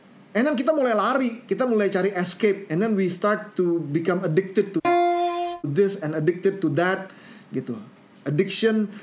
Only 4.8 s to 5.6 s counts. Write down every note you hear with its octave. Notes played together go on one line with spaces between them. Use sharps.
F4